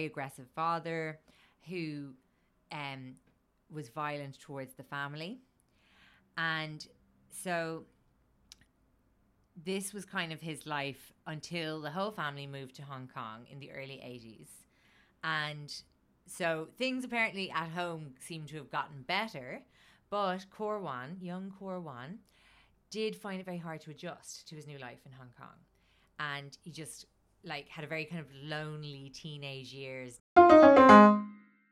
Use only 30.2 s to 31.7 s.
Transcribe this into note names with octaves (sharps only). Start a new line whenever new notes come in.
F4
D#4
C#4
C4
G#3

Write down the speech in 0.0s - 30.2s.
aggressive father who um, was violent towards the family, and so this was kind of his life until the whole family moved to Hong Kong in the early 80s. And so things apparently at home seem to have gotten better, but Korwan, young Korwan, did find it very hard to adjust to his new life in Hong Kong. And he just like had a very kind of lonely teenage years,